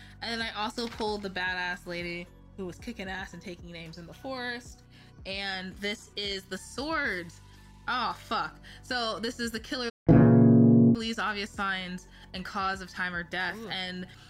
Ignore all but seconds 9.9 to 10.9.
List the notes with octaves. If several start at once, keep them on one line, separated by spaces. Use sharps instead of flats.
A#2 C#3 E3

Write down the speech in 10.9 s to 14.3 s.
Lee's obvious signs and cause of time or death. Ooh. And